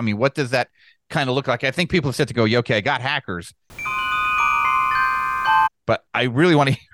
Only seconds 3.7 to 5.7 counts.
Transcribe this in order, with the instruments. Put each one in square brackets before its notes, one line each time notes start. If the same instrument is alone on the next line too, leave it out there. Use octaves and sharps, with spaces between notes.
[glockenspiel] D7
C6 D#6 F#6 D#7
F#6 F#7
D#6 D#7
D#6 D#7
A#5 D6 F#6 D7
C6 C7
C6 G6 A6
A5 C6 G6